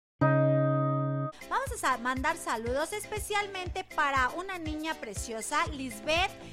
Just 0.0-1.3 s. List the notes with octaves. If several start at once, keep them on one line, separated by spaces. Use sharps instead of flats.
C#3 D#4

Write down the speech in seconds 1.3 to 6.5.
Vamos a mandar saludos especialmente para una niña preciosa, Lisbeth,